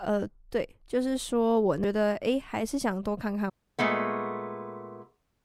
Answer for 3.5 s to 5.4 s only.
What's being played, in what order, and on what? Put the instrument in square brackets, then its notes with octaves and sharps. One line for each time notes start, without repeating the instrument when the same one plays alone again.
[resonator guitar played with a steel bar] A#2 G#3 A3 B3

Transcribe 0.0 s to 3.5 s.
呃，对，就是说我觉得哎，还是想多看看。